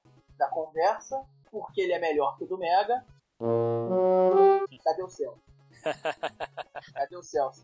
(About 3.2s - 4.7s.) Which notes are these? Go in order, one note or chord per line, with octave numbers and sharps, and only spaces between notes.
A#2
F#3
G4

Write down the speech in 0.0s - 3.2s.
da conversa, porque ele é melhor que o do Mega.